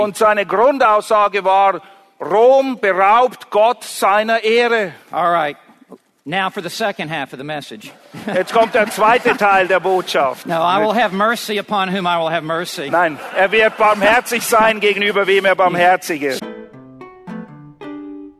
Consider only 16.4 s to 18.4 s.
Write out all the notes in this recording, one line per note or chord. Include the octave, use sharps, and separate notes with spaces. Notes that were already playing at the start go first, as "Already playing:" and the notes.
G#3 A3 E4 A4 B4 G5
C3
F#4
F3 F#3 A3 B3
D3
D4 G4 G#4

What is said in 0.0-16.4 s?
Und seine Grundaussage war, Rom beraubt Gott seiner Ehre. All right. Now for the second half of the message. Jetzt kommt der zweite Teil der Botschaft. No, I will have mercy upon whom I will have mercy. Nein, er wird barmherzig sein gegenüber wem er barmherzig ist.